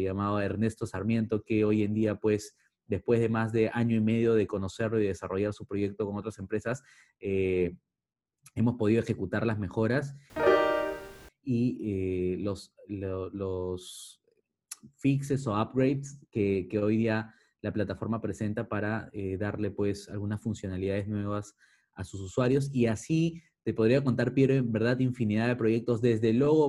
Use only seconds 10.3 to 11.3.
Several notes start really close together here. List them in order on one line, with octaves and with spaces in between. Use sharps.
D#4 A#4 D5 G4